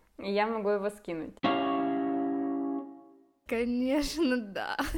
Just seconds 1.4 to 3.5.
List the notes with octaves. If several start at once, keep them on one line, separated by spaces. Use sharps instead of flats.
C#4 E4 G4 C#5 D#5 F5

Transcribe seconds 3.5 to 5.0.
Конечно, да.